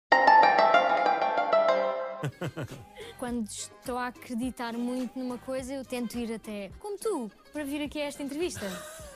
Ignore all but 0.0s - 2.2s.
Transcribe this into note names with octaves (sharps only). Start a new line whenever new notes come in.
C4 A#5
E3 A5
E3 G5
A3 E5
C4 F5
E3
F5
E3 G5
A3 G5
D4 F5
G3 E5
G3 C5